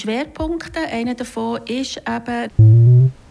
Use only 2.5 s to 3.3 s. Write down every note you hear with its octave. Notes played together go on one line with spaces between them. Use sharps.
A2
A#2
B2
C3